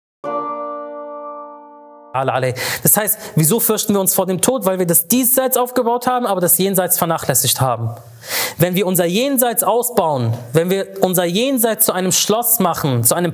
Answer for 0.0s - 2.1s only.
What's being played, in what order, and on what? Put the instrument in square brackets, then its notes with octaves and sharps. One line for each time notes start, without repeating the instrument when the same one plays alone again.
[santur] A#3 D4 D5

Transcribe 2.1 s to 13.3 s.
Das heißt, wieso fürchten wir uns vor dem Tod? Weil wir das Diesseits aufgebaut haben, aber das Jenseits vernachlässigt haben. Wenn wir unser Jenseits ausbauen, wenn wir unser Jenseits zu einem Schloss machen, zu einem